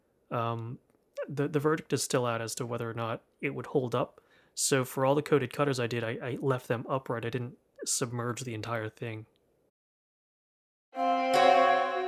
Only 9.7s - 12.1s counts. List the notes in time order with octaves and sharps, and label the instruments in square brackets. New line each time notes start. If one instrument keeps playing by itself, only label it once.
[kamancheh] C4 C5 [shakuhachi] F5
[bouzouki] F#4 C#5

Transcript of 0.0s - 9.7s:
um, the the verdict is still out as to whether or not it would hold up. So for all the coated cutters I did, I, I left them upright. I didn't submerge the entire thing.